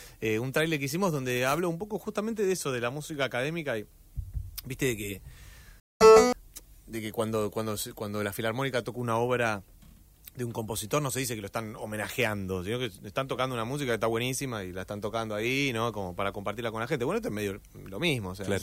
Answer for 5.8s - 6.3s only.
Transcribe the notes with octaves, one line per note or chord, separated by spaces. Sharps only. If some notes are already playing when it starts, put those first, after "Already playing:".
A3
B3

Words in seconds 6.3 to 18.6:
de que cuando cuando cuando la filarmónica toca una obra de un compositor no se dice que lo están homenajeando, sino que están tocando una música que está buenísima y la están tocando ahí, ¿no? Como para compartirla con la gente. Bueno, esto es medio lo mismo, o sea, Claro.